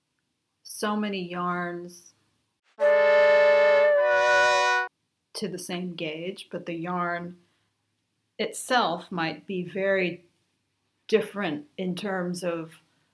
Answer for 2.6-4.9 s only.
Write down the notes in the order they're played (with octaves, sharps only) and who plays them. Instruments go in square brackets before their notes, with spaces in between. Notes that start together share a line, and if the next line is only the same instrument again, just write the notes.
[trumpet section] G#3 A4 [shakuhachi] D5
[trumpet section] F#4 B4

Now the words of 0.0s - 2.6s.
so many yarns